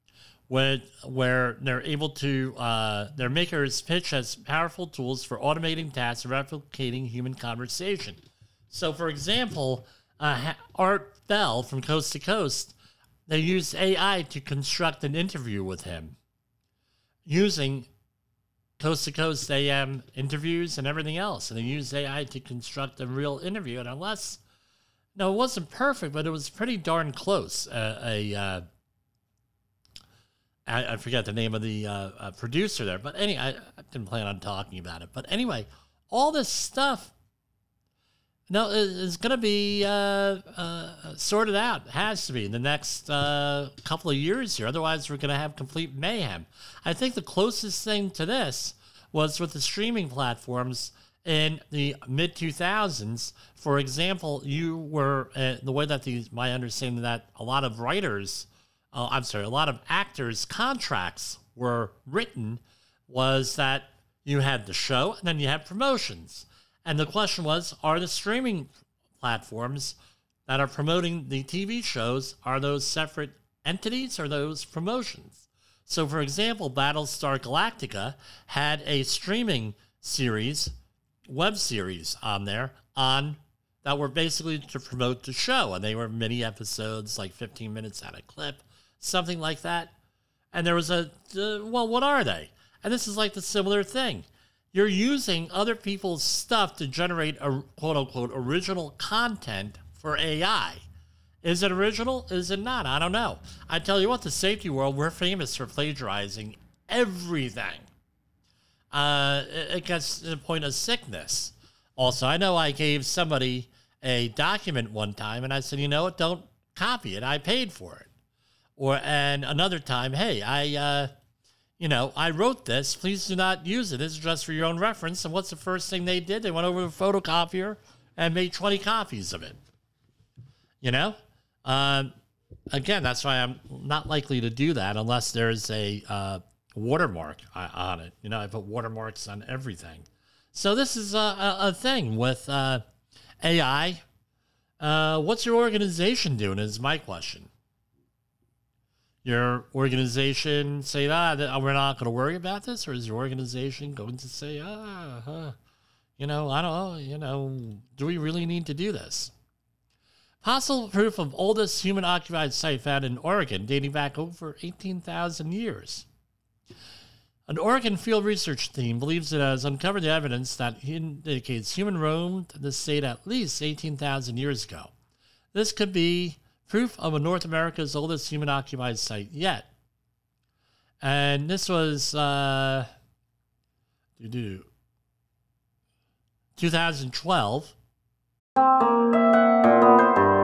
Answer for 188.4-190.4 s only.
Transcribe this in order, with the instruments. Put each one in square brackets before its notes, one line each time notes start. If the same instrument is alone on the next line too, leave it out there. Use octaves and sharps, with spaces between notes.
[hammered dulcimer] C4
A#3
E5
F#5
A#2
B3
C5
G2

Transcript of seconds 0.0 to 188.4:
where, where they're able to, uh, their makers pitch as powerful tools for automating tasks and replicating human conversation. So, for example, uh, Art Bell from Coast to Coast, they used AI to construct an interview with him using Coast to Coast AM interviews and everything else. And they used AI to construct a real interview. And unless, no, it wasn't perfect, but it was pretty darn close. Uh, a, uh, I, I forget the name of the uh, uh, producer there, but anyway, I, I, didn't plan on talking about it. But anyway, all this stuff, no, is going to be uh, uh, sorted out. Has to be in the next uh, couple of years here. Otherwise, we're going to have complete mayhem. I think the closest thing to this was with the streaming platforms in the mid 2000s. For example, you were uh, the way that these, my understanding that a lot of writers uh, I'm sorry, a lot of actors' contracts were written was that you had the show and then you had promotions. And the question was, are the streaming platforms that are promoting the TV shows, are those separate entities or those promotions? So, for example, Battlestar Galactica had a streaming series, web series on there on that were basically to promote the show, and they were mini episodes, like 15 minutes at a clip something like that. And there was a, uh, well, what are they? And this is like the similar thing. You're using other people's stuff to generate a quote unquote original content for AI. Is it original? Is it not? I don't know. I tell you what, the safety world, we're famous for plagiarizing everything. Uh, it gets to the point of sickness. Also, I know I gave somebody a document one time and I said, you know what, don't copy it. I paid for it. Or and another time, hey, I uh, you know, I wrote this. Please do not use it. This is just for your own reference. And what's the first thing they did? They went over to the photocopier and made 20 copies of it. You know? Um, again, that's why I'm not likely to do that unless there's a uh, watermark uh, on it. You know, I put watermarks on everything. So this is a, a, a thing with uh, AI. Uh, what's your organization doing? Is my question your organization say, ah, we're not going to worry about this? Or is your organization going to say, ah, huh, you know, I don't know, you know, do we really need to do this? Possible proof of oldest human occupied site found in Oregon, dating back over 18,000 years. An Oregon field research team believes it has uncovered evidence that indicates human roamed the state at least 18,000 years ago. This could be proof of a North America's oldest human occupied site yet. And this was uh, 2012.